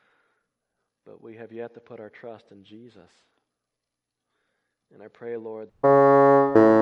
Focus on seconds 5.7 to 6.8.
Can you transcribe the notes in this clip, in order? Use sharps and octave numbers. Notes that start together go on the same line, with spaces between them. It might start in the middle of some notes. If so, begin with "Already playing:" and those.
C#3
A2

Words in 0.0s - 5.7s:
But we have yet to put our trust in Jesus. And I pray, Lord,